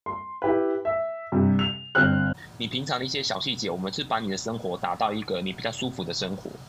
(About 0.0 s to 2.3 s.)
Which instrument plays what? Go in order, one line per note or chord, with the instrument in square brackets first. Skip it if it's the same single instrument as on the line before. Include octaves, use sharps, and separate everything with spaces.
[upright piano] C6
E4 G4 B4
E5
G2 C3
F7
G1 C4 F6 F#6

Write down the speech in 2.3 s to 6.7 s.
你平常的一些小细节，我们是把你的生活达到一个你比较舒服的生活。